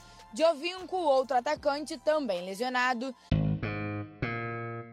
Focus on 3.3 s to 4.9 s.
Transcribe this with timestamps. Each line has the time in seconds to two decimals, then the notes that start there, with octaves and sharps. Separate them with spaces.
3.31 G#1
3.63 G#2
4.22 A#2